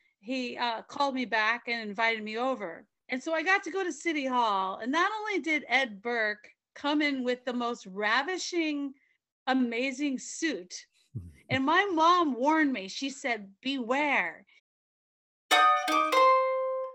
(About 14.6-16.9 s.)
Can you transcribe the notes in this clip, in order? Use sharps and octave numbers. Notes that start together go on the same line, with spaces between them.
D5 F#5 D#6 G6
D#4 D6
C5 C6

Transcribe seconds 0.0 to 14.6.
he uh, called me back and invited me over. And so I got to go to City Hall. And not only did Ed Burke come in with the most ravishing, amazing suit, and my mom warned me, she said, Beware,